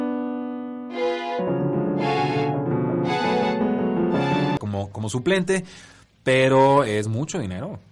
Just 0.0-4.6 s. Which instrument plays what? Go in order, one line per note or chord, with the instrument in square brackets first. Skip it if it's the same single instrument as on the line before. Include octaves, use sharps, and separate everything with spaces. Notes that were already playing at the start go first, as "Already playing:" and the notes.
Already playing: [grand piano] B3 D4
[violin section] F4 G#4 B4
[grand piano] F#3
C#3 F3
D3 F#3
F3 G#3
D3 F#3
[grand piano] C#3 F3 [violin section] F#4 A4 F5 G#5
[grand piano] B2 D3
B2 D3
C#3
F3
B2 D3
C#3 F3
[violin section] G#4 B4 F#5 A5
[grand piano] B3
F#3 A3
F#3 A3
G#3 B3
F#3 A3
F3 G#3
[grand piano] C#3 F3 [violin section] G#4 D5 F#5 A5
[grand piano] D3 F#3